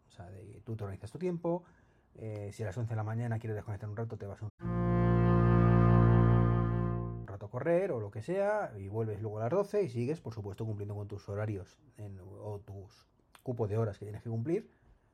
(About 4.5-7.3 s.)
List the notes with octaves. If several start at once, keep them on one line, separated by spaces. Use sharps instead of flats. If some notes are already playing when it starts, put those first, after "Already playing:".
A#1 F3